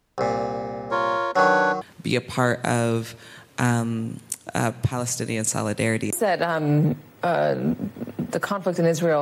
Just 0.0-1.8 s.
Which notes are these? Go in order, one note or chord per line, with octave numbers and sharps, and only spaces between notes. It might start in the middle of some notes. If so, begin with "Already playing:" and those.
C2 A#2
F4 A#4 C#5
D#3 F#3 D4 B4 C#5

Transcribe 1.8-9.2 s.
be a part of um, uh, Palestinian solidarity. Said um, uh, the conflict in Israel